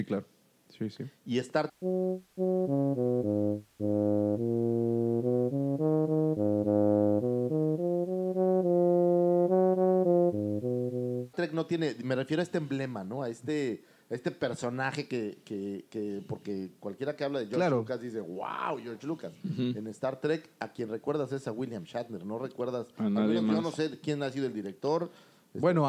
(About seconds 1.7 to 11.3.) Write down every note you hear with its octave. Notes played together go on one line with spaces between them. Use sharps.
F#3
F#3
C#3
B2
G#2
G#2
A#2
B2
C#3
D#3
D#3
G#2
G#2
B2
D#3
F3
F#3
F#3
F3
F#3
F#3
F3
G#2
B2
B2